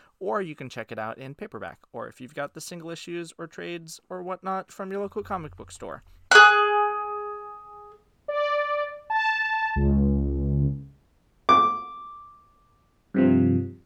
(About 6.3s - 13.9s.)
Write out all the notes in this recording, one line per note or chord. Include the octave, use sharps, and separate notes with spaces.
G#4 F#6
D5
A5
C#2
D6
G2 C3 F3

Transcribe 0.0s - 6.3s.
or you can check it out in paperback, or if you've got the single issues or trades or whatnot from your local comic book store.